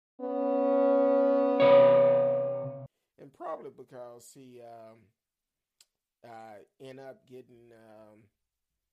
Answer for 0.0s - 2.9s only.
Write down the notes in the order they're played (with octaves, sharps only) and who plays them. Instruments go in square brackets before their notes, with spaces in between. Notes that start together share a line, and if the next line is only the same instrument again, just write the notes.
[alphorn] B3 [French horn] C#4
[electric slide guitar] C3 C#5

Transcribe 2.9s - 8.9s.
and probably because he um, uh, end up getting um,